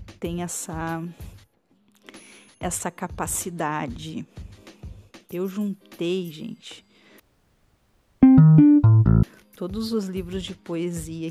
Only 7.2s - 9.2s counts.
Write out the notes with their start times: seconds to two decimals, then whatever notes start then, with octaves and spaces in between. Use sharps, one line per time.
8.23 C4
8.38 D#3
8.58 D4
8.84 A2
9.06 A1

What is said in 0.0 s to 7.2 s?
tem essa essa capacidade. Eu juntei, gente,